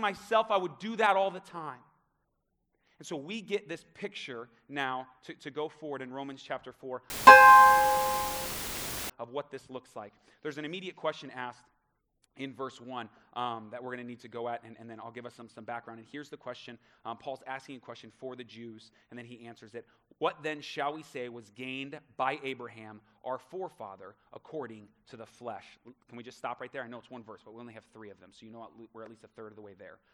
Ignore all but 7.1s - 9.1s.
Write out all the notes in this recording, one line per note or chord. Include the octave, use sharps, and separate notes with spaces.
C5 G#5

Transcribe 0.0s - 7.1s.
myself, I would do that all the time. And so we get this picture now to, to go forward in Romans chapter 4